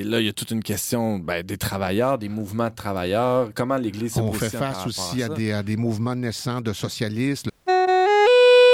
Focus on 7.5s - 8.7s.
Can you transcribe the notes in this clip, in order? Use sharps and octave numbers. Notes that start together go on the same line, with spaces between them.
F#4
F#4
G#4
B4